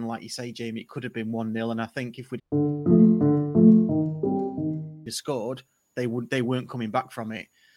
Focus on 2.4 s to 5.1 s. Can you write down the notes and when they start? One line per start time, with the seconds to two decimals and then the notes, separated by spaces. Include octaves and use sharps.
2.52 D3
2.86 F3 A3
3.20 D3
3.55 F3 A3
3.89 D#3
4.23 G3 C4
4.57 D#3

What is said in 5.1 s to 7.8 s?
have scored, they would they weren't coming back from it.